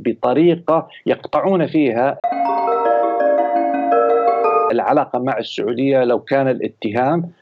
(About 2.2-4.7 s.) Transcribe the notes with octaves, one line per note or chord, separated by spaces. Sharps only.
F5
C#4 G5
A#5
G4
G5
A#4 F5
E4 D5
G4
C#4 D5
E4 F5
C#4 G5
C#4 F5
A#4 D5
A#4 F5
G4 G5
A4 A5